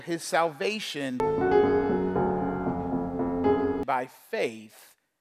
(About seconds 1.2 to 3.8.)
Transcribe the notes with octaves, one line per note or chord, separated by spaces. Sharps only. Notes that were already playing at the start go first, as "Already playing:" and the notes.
Already playing: G#1 A4
F#2 F#4
G#4
F#2
F#3
D2
C#3
F2
F2
F2
F#2 G#4